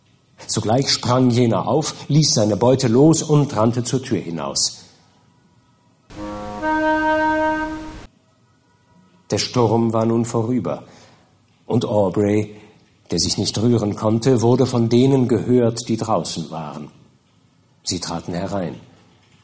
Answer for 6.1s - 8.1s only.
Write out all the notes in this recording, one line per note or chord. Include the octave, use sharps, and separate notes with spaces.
G#2
D#4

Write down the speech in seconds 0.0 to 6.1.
Sogleich sprang jener auf, ließ seine Beute los und rannte zur Tür hinaus.